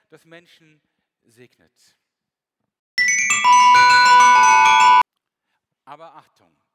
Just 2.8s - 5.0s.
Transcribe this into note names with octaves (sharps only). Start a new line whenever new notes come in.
B6
C#7
D7
D6 E7
B5
C#7
B5
F#6 D7
F#6 E7
B5 E7
D6 C#7
A5
C#7
A5
D6 D7
B5 E7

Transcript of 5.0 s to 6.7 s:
Aber Achtung,